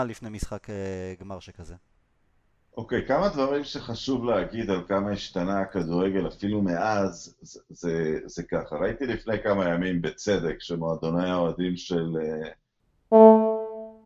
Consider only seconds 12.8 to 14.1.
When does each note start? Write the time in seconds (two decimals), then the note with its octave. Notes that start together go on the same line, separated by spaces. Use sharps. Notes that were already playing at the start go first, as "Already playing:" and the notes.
13.12 A3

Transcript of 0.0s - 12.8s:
לפני משחק אה, גמר שכזה. אוקיי, okay, כמה דברים שחשוב להגיד על כמה השתנה הכדורגל אפילו מאז, זה, זה, זה ככה, ראיתי לפני כמה ימים בצדק שמועדוני האוהדים של, אה,